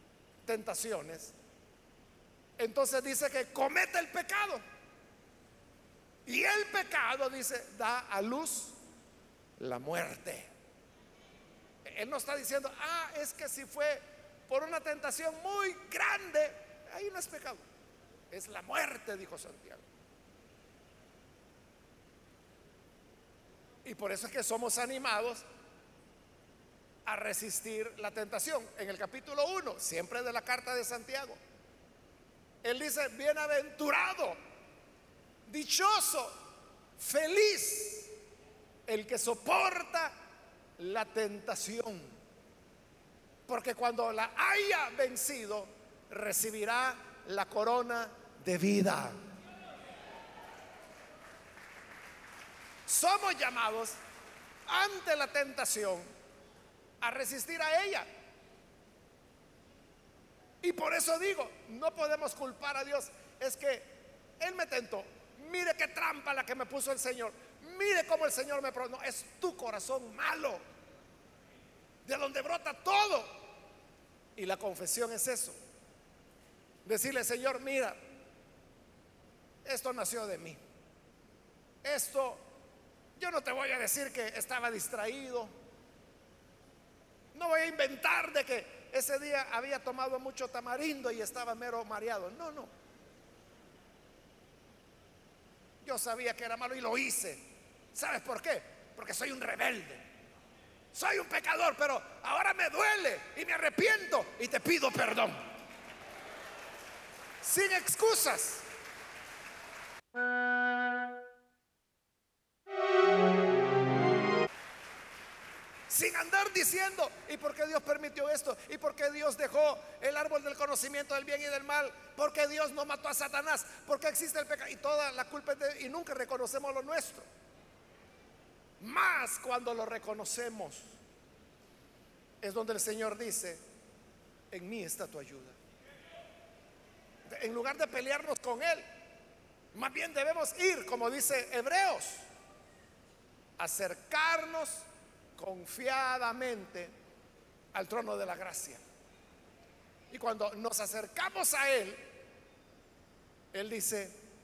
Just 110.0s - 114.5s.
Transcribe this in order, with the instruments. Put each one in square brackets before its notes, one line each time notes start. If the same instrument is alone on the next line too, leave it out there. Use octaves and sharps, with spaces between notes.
[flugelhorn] B3 [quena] F#6
[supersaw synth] F#4 G4 D#5 E5 F#5 C#6
F#3 G#4
C3 G4
D#3 G#3 F#4 F5 C6 C7
A#4 D#5 C6 D#7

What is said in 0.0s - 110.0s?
tentaciones, entonces dice que comete el pecado. Y el pecado, dice, da a luz la muerte. Él no está diciendo, ah, es que si fue por una tentación muy grande, ahí no es pecado. Es la muerte, dijo Santiago. Y por eso es que somos animados a resistir la tentación. En el capítulo 1, siempre de la carta de Santiago, él dice, bienaventurado, dichoso, feliz, el que soporta la tentación. Porque cuando la haya vencido, recibirá la corona de vida. Somos llamados ante la tentación a resistir a ella. Y por eso digo, no podemos culpar a Dios. Es que Él me tentó. Mire qué trampa la que me puso el Señor. Mire cómo el Señor me. No, es tu corazón malo. De donde brota todo. Y la confesión es eso. Decirle, Señor, mira, esto nació de mí. Esto, yo no te voy a decir que estaba distraído. No voy a inventar de que ese día había tomado mucho tamarindo y estaba mero mareado. No, no. Yo sabía que era malo y lo hice. ¿Sabes por qué? Porque soy un rebelde. Soy un pecador, pero ahora me duele y me arrepiento y te pido perdón. Sin excusas.